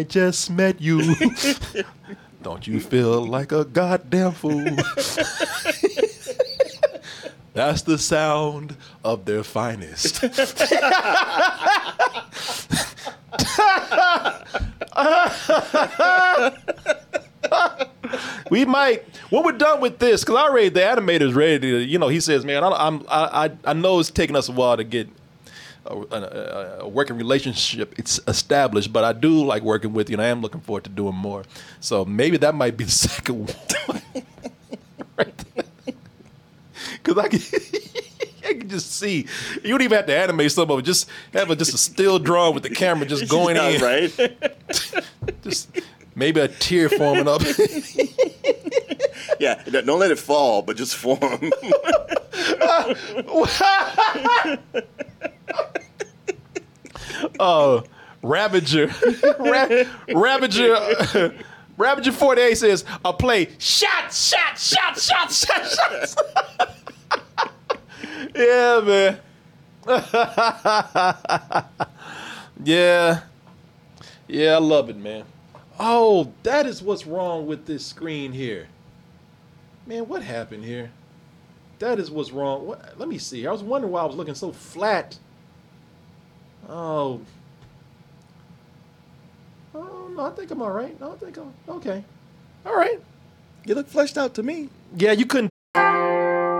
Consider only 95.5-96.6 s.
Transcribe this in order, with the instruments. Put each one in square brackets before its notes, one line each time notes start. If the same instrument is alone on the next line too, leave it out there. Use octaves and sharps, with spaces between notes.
[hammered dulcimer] F3 G4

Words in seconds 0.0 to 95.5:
just met you, don't you feel like a goddamn fool? That's the sound of their finest. we might when we're done with this because I already the animator's ready to you know he says man I, I'm I, I I know it's taking us a while to get a, a, a working relationship it's established but I do like working with you and I am looking forward to doing more. So maybe that might be the second one. Right because I can I can just see you don't even have to animate some of it just have a, just a still drawing with the camera just going Yeah, in. right? just maybe a tear forming up. yeah, don't let it fall, but just form. Oh, Ravager, Ra- Ravager, Ravager 48 says, "I'll play shot, shot, shot, shot, shot, shot. yeah, man. yeah, yeah, I love it, man. Oh, that is what's wrong with this screen here. Man, what happened here? That is what's wrong. What, let me see. I was wondering why I was looking so flat. Oh. Oh, no, I think I'm all right. No, I think I'm okay. All right. you look fleshed out to me. Yeah, you couldn't